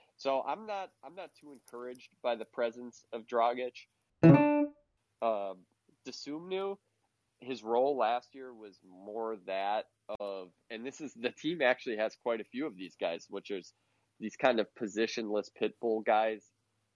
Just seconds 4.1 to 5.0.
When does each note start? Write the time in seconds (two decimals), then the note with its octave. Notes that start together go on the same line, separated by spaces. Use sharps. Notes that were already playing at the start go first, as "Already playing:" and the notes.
4.23 E3
4.29 C#3
4.34 D4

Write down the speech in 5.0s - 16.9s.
Um, Dosunmu, his role last year was more that of, and this is the team actually has quite a few of these guys, which is these kind of positionless pit bull guys.